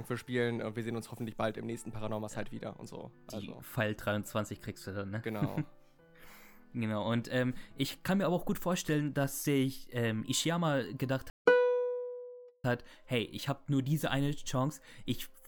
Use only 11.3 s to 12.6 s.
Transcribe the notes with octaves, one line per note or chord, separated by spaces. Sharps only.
B4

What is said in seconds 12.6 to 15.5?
hat, hey, ich habe nur diese eine Chance, ich